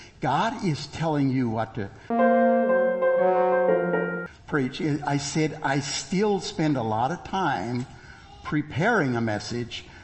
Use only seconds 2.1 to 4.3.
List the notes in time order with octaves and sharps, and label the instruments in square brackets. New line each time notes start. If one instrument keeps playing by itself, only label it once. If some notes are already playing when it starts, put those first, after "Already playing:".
Already playing: [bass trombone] A#3
[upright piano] C5
[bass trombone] F#3 [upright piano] C5
[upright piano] C5
[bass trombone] F#3 [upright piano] C#5
[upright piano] C5
C5
[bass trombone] F3 [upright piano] A#4
[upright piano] A#4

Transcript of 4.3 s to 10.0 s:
preach. I said I still spend a lot of time preparing a message,